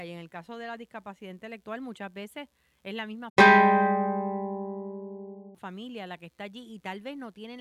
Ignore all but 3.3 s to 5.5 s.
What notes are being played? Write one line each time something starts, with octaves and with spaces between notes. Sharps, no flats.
G3 G#3 G4